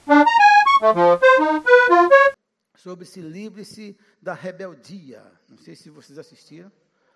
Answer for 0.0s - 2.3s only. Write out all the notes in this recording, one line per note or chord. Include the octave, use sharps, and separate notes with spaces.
D4
A#5
G#5
C#6
A3
F3
C5
D#4
B4
F4
C#5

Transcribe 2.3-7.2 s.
sobre se livre-se da rebeldia. Não sei se vocês assistiram.